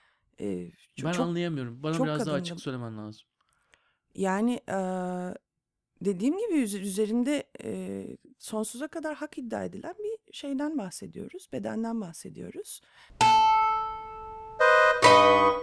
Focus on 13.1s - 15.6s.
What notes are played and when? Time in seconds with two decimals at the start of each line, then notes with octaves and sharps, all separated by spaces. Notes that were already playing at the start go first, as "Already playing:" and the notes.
13.21 A4
14.60 B4 C5 D#5
15.02 G2 D#4 B4 D#5 C#6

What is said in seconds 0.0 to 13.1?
e, çok, ben çok anlayamıyorum. Bana çok biraz daha kadındım. açık söylemen lazım. Yani eee, dediğim gibi üz- üzerinde eee, sonsuza kadar hak iddia edilen bir şeyden bahsediyoruz, bedenden bahsediyoruz.